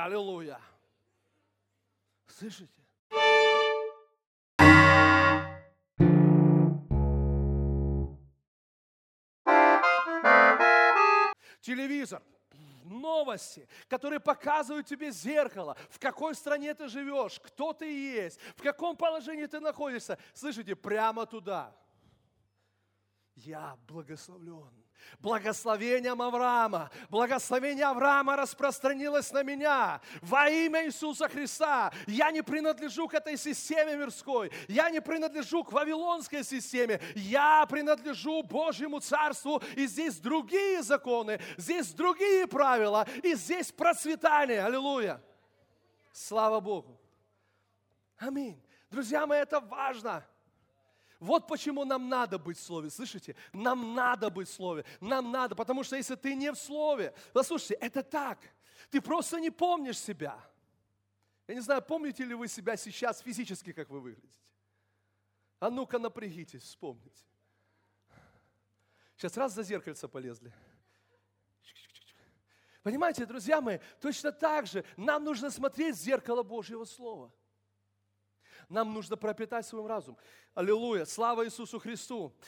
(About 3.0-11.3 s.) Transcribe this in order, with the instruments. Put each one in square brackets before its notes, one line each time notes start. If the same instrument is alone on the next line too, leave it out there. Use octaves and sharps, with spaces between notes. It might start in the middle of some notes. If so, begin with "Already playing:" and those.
[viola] A4 D5
[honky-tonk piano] F#2 D#3 B6
[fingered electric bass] D3 F3
C#2
[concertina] D4 E4 F4 G4 C5 G5
C5 F5 C6 D#6 F6
E4
A3 B3 C4 B4 D5 F5
F4 A#4 E5 G#5
G4 G#4 G#5 A5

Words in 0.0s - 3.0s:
Аллилуйя. Слышите?